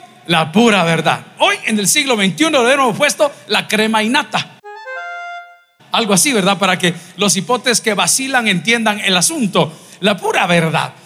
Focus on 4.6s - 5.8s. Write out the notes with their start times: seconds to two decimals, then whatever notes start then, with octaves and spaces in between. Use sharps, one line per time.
4.65 G#4
4.75 A5
4.86 C5
4.96 F5